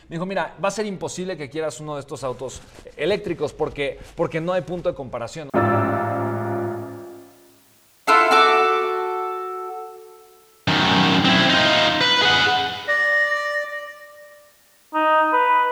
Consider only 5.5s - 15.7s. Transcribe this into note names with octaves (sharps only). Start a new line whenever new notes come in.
A1 G#2 F4 D5 E6 A6
E4 F4 A4 F#5
F#4 A4 D6
F#2 D#3
C4 E4
D#4 F4
B4
G#4 F#5
D5 A#6
D#4
B4